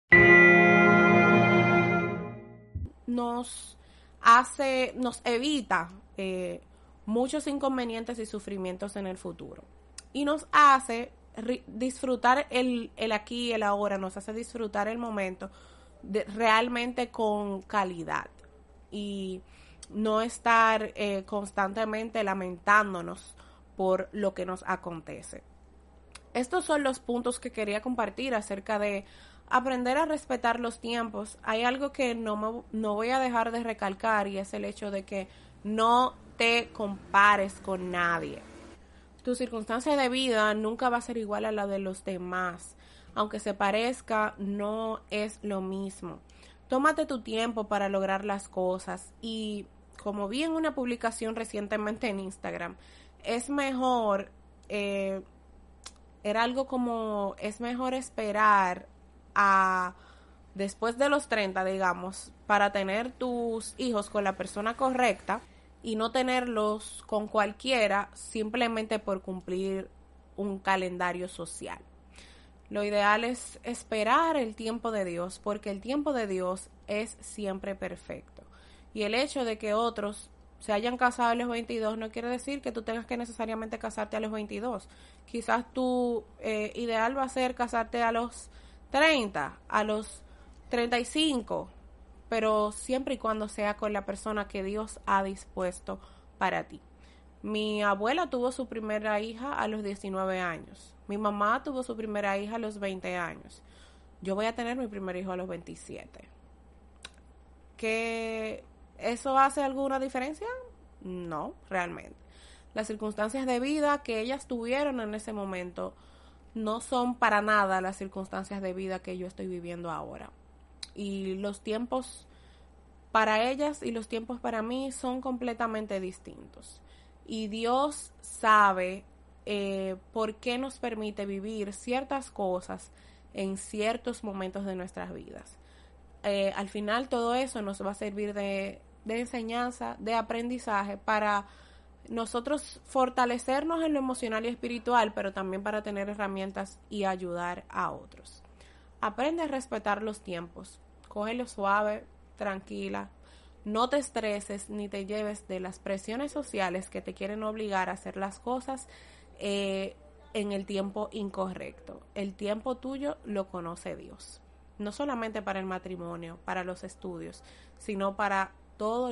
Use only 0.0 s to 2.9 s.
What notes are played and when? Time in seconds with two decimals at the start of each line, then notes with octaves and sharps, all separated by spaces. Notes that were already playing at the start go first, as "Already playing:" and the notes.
0.12 A#1 G2 A#2 F3 G#3 F4 B6